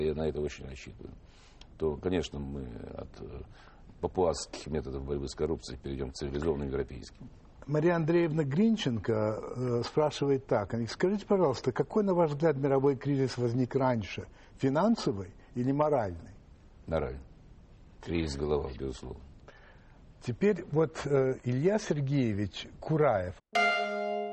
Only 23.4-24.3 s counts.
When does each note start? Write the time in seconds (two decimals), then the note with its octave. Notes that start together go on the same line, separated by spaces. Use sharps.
23.55 G#3 F5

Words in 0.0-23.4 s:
я на это очень рассчитываю, то, конечно, мы от э, папуасских методов борьбы с коррупцией перейдем к цивилизованным европейским. Мария Андреевна Гринченко э, спрашивает так. Скажите, пожалуйста, какой, на ваш взгляд, мировой кризис возник раньше? Финансовый или моральный? Моральный. Кризис голова, безусловно. Теперь вот э, Илья Сергеевич Кураев,